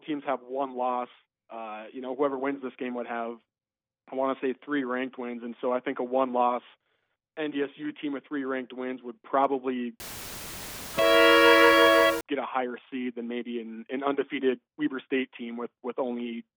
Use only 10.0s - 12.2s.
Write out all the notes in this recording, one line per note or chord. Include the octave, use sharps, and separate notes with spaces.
E4 A#4 C#5 E5